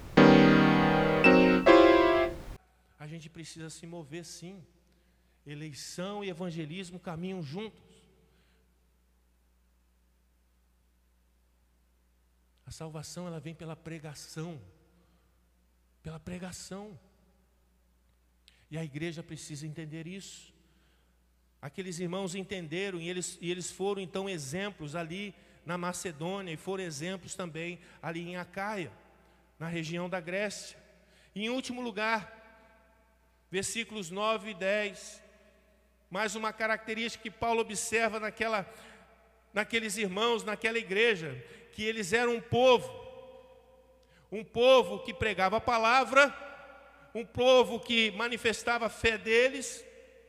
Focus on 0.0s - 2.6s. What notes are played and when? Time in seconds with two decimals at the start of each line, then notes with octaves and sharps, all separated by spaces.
0.17 D#3 G3 B3 C#4
1.24 F#3 C4 D#4 A#4 E7
1.66 E4 F4 G4 C5 C#5 E5